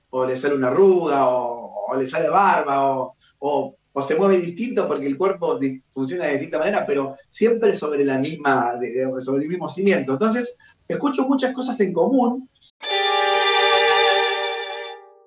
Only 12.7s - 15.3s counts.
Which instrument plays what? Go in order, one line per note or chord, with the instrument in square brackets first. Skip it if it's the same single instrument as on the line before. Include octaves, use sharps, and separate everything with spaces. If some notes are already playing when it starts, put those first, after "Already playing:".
[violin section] G4 G#4 A#4 D5 A6 D7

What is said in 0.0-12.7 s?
le sale una arruga, o, le sale barba, o, o, se mueve distinto porque el cuerpo funciona de distinta manera, pero siempre sobre la misma, sobre el mismo cimiento. Entonces, escucho muchas cosas en común,